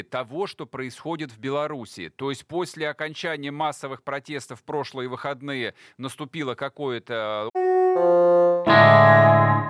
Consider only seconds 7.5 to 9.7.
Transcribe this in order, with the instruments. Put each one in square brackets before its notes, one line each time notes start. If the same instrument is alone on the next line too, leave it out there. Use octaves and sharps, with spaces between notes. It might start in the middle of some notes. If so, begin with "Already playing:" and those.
[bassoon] F#4
F3
[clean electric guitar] A2 D3 G#3 [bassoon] E4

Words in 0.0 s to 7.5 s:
того, что происходит в Беларуси. То есть после окончания массовых протестов в прошлые выходные наступило какое-то